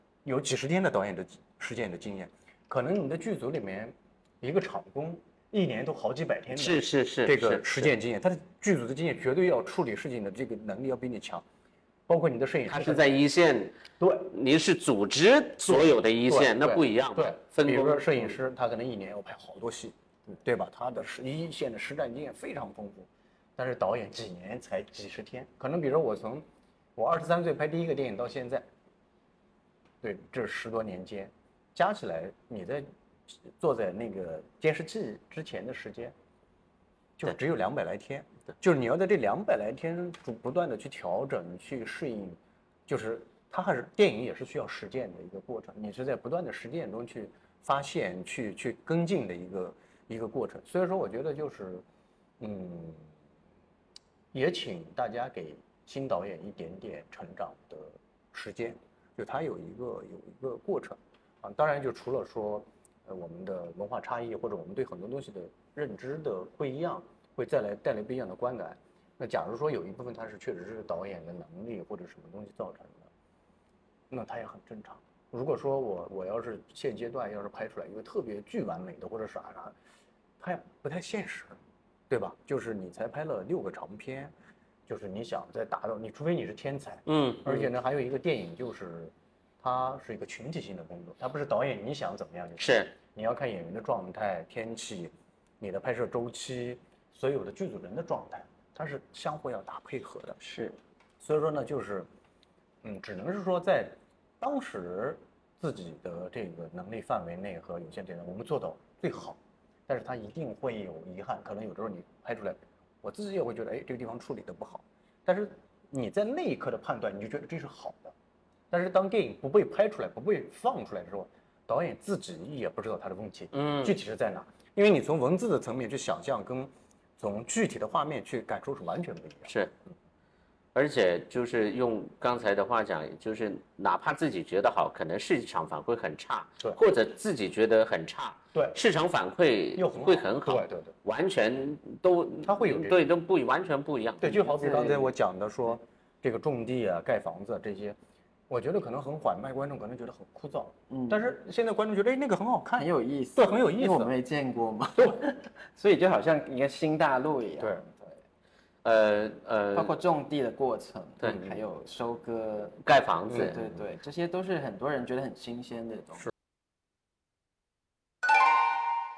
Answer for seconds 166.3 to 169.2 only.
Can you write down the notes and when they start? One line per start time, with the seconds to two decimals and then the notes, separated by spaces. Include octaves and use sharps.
168.23 F#6
168.29 A5
168.34 G5
168.40 C6
168.46 A#5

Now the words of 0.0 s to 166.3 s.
有几十天的导演的实践的经验，可能你的剧组里面一个场工一年都好几百天的，是是是这个实践经验，他的剧组的经验绝对要处理事情的这个能力要比你强，包括你的摄影师，他是在一线，对。您是组织所有的一线，那不一样嘛对，分比如说摄影师，他可能一年要拍好多戏，对吧？他的实一线的实战经验非常丰富，但是导演几年才几十天，可能比如说我从我二十三岁拍第一个电影到现在，对，这十多年间，加起来你在坐在那个监视器之前的时间，就只有两百来天，就是你要在这两百来天不不断的去调整、去适应，就是它还是电影也是需要实践的一个过程，你是在不断的实践中去发现、去去跟进的一个一个过程。所以说，我觉得就是，嗯，也请大家给新导演一点点成长的时间，就他有一个有一个过程啊。当然，就除了说，呃，我们的文化差异或者我们对很多东西的认知的不一样，会带来带来不一样的观感。那假如说有一部分它是确实是导演的能力或者什么东西造成的，那它也很正常。如果说我我要是现阶段要是拍出来一个特别巨完美的或者啥啥，它也不太现实，对吧？就是你才拍了六个长片，就是你想再达到你，除非你是天才，嗯，而且呢，还有一个电影就是，它是一个群体性的工作，它不是导演你想怎么样就是。你要看演员的状态、天气、你的拍摄周期，所有的剧组人的状态，它是相互要打配合的。是。所以说呢，就是，嗯，只能是说在当时自己的这个能力范围内和有限点内，我们做到最好，但是它一定会有遗憾，可能有的时候你拍出来，我自己也会觉得，哎，这个地方处理的不好，但是你在那一刻的判断，你就觉得这是好的，但是当电影不被拍出来、不被放出来的时候，导演自己也不知道他的问题，嗯。具体是在哪？因为你从文字的层面去想象，跟从具体的画面去感受是完全不一样。是，而且就是用刚才的话讲，就是哪怕自己觉得好，可能市场反馈很差，对。或者自己觉得很差，对。市场反馈又会很好，对对对。完全都它会有对都不完全不一样，对，就好比刚才我讲的说，这个种地啊、盖房子啊这些，我觉得可能很缓慢，观众可能觉得很枯燥。嗯，但是现在观众觉得，哎，那个很好看，很有意思，对很有意思因为我们没见过嘛，所以就好像一个新大陆一样。对呃呃，包括种地的过程，对还有收割，盖房子，对对对，这些都是很多人觉得很新鲜的东西。